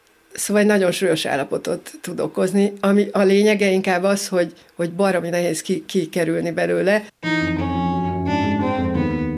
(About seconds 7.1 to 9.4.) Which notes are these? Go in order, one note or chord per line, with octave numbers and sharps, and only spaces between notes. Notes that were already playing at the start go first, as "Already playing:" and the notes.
E3 D#4
F2
F2 C#4
F3
F#2
F#2
G#2 D4
G#3
G#3 C4
F2
D#2 B3